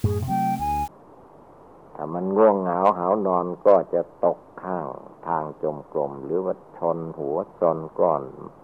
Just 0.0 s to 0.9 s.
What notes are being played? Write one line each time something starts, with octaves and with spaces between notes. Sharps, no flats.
F#2 A2 G#4
C3 F#3 A3 G5
D2 G#5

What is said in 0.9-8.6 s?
ถ้ามันง่วงเหงาหานอนก็จะตกข้างทางจมกลม หรือว่าชนหัวชนก้อน